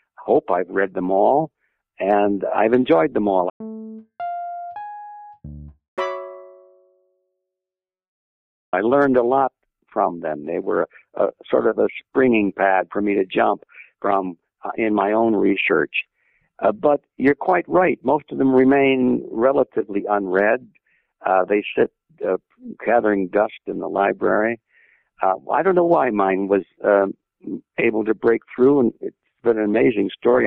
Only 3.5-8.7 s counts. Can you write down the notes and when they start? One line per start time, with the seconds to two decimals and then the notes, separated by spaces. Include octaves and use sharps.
3.60 A3
4.20 F5
4.76 G#5
5.44 D2
5.98 F#4 C#5 E5 B5 D6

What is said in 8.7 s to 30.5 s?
I learned a lot from them. They were a, sort of a springing pad for me to jump from uh, in my own research. Uh, but you're quite right. Most of them remain relatively unread. Uh, they sit uh, gathering dust in the library. Uh, I don't know why mine was um, able to break through, and it's been an amazing story.